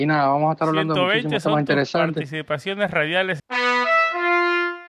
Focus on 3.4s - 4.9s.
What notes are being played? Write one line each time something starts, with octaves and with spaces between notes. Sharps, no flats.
B3
E5
F4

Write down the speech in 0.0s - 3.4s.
nada, vamos a estar hablando de muchísimos temas interesantes. participaciones radiales